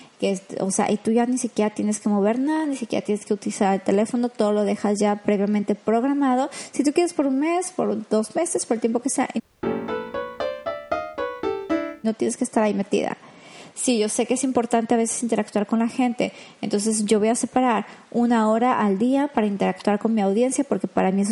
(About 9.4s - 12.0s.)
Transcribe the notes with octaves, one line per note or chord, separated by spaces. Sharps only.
A#2 F3 A3 C#4 G4 A4
A4 B4
B4 C#5
C5 D5
D5 E5
D#5 F5
B4 C#5
G4 A4
D4 E4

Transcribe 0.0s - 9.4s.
que o sea, y tú ya ni siquiera tienes que mover nada, ni siquiera tienes que utilizar el teléfono, todo lo dejas ya previamente programado. Si tú quieres por un mes, por dos meses, por el tiempo que sea, y